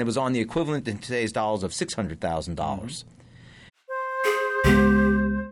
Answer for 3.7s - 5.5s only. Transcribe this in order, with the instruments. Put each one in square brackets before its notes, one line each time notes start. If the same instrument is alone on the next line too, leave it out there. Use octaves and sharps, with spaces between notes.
[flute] C5
[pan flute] G#4
[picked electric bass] C#2 G#3 B3 [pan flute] G4